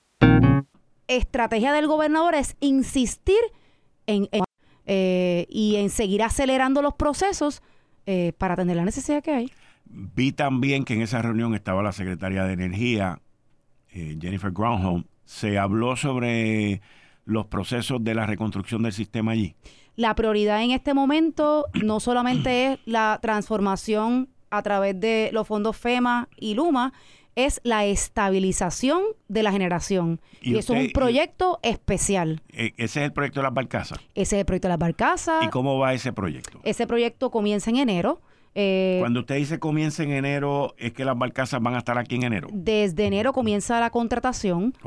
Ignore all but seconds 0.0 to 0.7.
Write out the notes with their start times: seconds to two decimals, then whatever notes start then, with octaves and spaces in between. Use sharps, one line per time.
0.22 A#1 A#2 D#3 F3 C4
0.43 C#3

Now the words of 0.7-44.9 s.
estrategia del gobernador es insistir en, eh, y en seguir acelerando los procesos para atender la necesidad que hay. Vi también que en esa reunión estaba la secretaria de Energía, Jennifer Granholm. Se habló sobre los procesos de la reconstrucción del sistema allí? La prioridad en este momento no solamente es la transformación a través de los fondos FEMA y LUMA, es la estabilización de la generación. Y, eso es un proyecto especial. E, ¿Ese es el proyecto de las barcazas? Ese es el proyecto de las barcazas. ¿Y cómo va ese proyecto? Ese proyecto comienza en enero. Eh, Cuando usted dice comienza en enero, ¿es que las barcazas van a estar aquí en enero? Desde enero comienza la contratación.